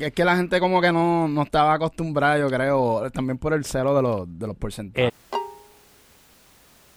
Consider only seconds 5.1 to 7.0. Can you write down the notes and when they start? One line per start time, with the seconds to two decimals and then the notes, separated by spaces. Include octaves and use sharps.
5.33 G4 G#4 A#5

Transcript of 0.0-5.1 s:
Que Es que la gente como que no, no estaba acostumbrada, yo creo, también por el celo de los, de los porcentajes.